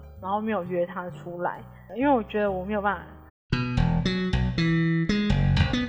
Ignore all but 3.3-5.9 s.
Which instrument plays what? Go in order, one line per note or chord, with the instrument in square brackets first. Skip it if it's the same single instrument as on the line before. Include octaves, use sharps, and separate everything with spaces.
[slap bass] B2
E1
F#3
B1
E3
G#3
F#1
C2
B3